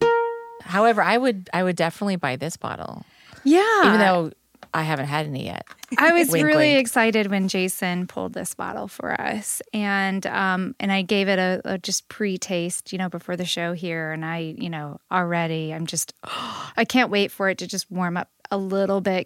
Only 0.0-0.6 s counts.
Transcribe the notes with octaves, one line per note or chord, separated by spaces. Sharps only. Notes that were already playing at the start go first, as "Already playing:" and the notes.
A#4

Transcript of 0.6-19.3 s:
However, I would I would definitely buy this bottle. Yeah, even though I haven't had any yet. I was wink, really wink. excited when Jason pulled this bottle for us, and um, and I gave it a, a just pre taste, you know, before the show here, and I, you know, already I'm just, oh, I can't wait for it to just warm up a little bit